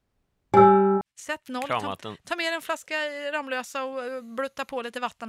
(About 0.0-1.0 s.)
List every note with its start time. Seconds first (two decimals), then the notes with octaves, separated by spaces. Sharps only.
0.54 G3 G#5 E6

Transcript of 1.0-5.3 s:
sätt noll, ta, ta med en flaska i Ramlösa och eh, blutta på lite vatten